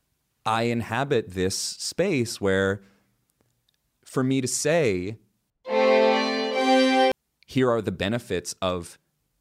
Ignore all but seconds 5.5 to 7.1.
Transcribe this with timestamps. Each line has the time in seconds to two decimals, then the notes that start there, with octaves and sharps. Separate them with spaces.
5.68 A3 C4 G4 C5
6.12 D5
6.54 C4 G4 G5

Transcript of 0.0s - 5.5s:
I inhabit this space where for me to say,